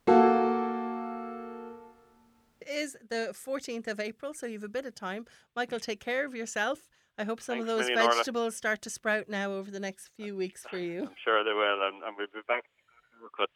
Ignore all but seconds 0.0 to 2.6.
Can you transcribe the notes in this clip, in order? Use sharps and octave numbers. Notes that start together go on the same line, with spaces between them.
A#3 F#4 A4